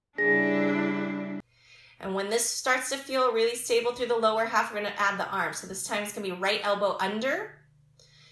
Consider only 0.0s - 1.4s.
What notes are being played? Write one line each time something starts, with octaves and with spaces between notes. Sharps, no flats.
C#3 G3 D4 E4 G#4 A#6